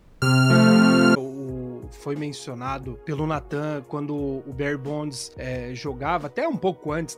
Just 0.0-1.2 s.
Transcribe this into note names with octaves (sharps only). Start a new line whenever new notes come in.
C3 F6
F3 A3
C3